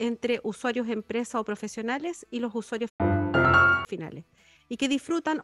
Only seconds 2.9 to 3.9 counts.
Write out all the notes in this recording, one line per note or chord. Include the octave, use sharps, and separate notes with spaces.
G2 F3
F2 C3 F3 F6
E6
C#6 F6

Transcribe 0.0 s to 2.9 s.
entre usuarios, empresas o profesionales y los usuarios